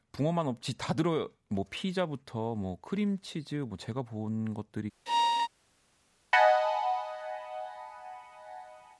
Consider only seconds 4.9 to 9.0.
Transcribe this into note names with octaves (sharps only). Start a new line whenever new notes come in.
A#5
D#5 F#5 G#5 A5 B5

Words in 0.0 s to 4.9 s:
붕어만 없지 다 들어 뭐 피자부터 뭐 크림치즈 뭐 제가 본 것들이